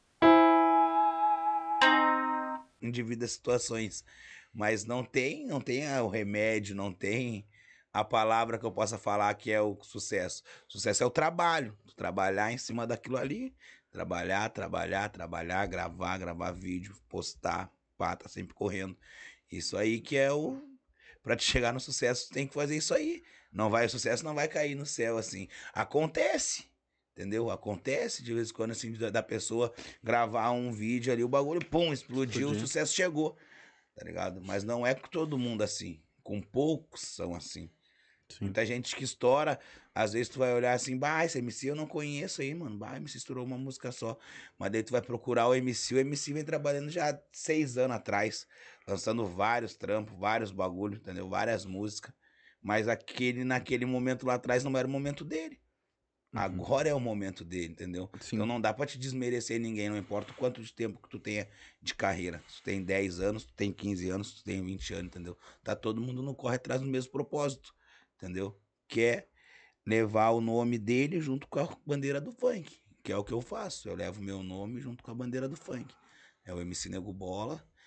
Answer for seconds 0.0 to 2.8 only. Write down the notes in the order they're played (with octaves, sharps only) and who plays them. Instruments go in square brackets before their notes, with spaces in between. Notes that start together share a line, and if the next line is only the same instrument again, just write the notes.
[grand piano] E4 C5 [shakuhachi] G#5
[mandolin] C4 D#4